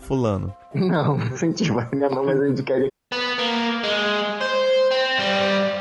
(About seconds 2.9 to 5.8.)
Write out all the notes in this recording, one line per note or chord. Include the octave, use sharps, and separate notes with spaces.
B3
A#3
G#3
C5
C4
G2 G3